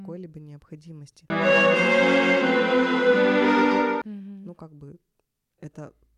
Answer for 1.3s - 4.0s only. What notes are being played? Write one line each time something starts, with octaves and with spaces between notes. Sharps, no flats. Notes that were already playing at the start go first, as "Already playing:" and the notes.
Already playing: E3 G3 B3
C#5
F#3 A#3 C#4 C5
F3 A3 C4 B4
G3 B3 D4
A#4